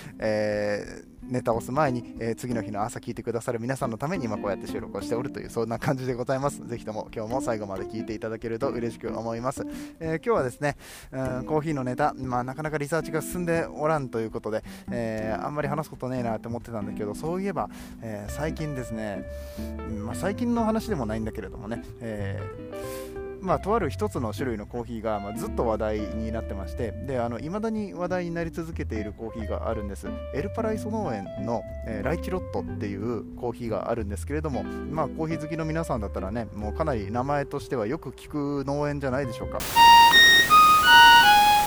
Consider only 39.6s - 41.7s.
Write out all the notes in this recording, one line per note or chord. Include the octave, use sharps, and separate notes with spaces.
A#5
A#6
D#6
A#5 F#6
G#5